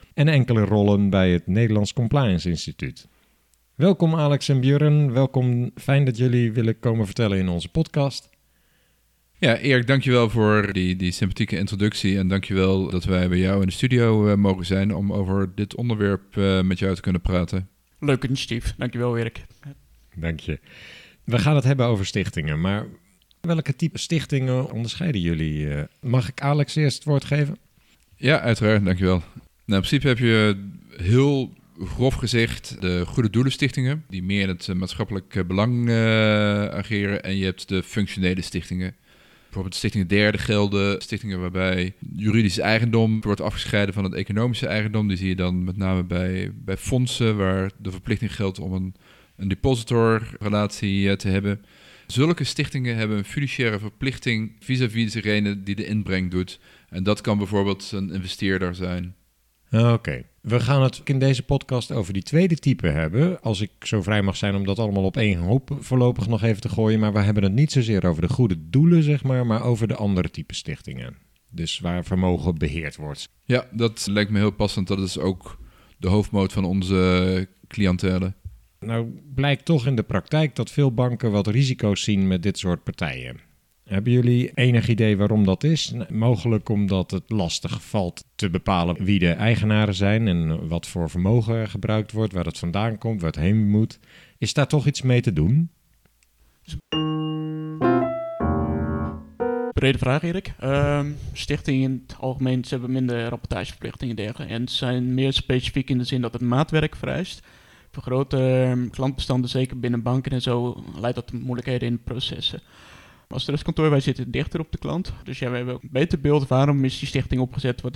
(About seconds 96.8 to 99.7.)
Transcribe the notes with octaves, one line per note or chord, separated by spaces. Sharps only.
D#3 F7
B2 C4 E4 F4
E5
F1 D#2
B3 A#4